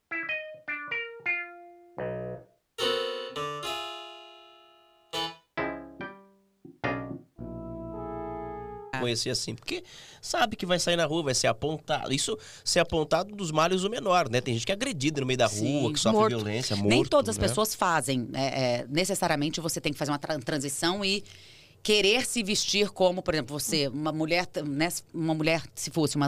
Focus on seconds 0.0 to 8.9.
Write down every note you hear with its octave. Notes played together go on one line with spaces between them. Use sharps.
E4
D#5
D4
A#4
F4
B1
B3 C4 F#4 A4 A#4
D3
F4 G#4 E5
E3 A4 B4
C#2 F3 G#3 E4
G3 G5
B1 C#3 D4 D5 D#5 F5
A#1 B2 E4
G#4 A4